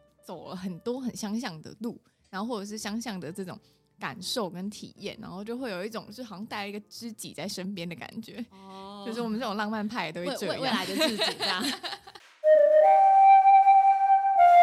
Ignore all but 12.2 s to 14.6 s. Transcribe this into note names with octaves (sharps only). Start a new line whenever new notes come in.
D#5
D5
D#5
G5
F5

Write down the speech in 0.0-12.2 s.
走了很多很相像的路，然后或者是相像的这种感受跟体验，然后就会有一种就好像带了一个知己在身边的感觉。哦，就是我们这种浪漫派都会这样，未来的自己这样。